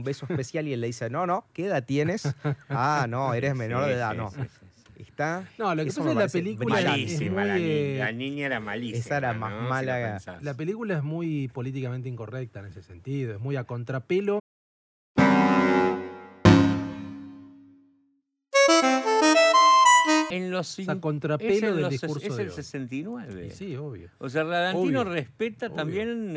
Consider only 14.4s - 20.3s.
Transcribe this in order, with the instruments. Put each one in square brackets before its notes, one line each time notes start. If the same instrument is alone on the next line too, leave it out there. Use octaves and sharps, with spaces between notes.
[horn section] F#2 [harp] G3 B3 [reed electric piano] C4
[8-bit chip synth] G#2 F3 [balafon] C#4
[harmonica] C#5
E4
C4
A4
D#4
E5
C6
B5
D#4